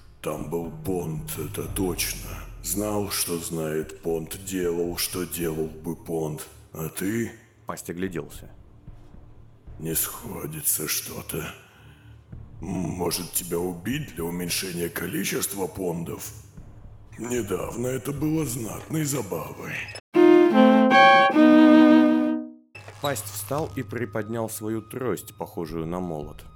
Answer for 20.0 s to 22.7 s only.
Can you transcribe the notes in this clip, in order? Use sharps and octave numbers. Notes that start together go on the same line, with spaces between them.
D#4 F4
A3 C4
C#5 G5
B3 D#4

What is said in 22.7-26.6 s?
Пасть встал и приподнял свою трость, похожую на молот.